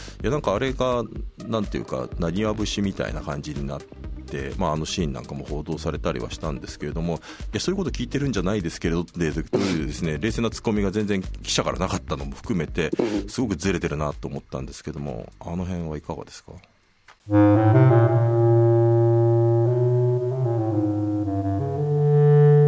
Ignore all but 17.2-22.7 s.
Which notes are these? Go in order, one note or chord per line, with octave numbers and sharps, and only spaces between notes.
G#2
A2
C3
A#2
A#2
B2
B2
C3
A#2
A2
G#2
G2
G2
C#3
D3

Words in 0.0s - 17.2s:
いやなんかあれがなんていうかなにわ節みたいな感じになって、まあ、あのシーンなんかも報道されたりはしたんですけれどもいやそういうこと聞いてるんじゃないですけれどでというです、ね、冷静なツッコミが全然記者からなかったのも含めてすごくずれてるなと思ったんですけどもあの辺はいかがですか？